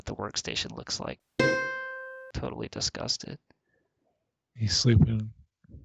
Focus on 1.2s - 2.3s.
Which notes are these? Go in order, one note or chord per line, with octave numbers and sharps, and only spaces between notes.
C5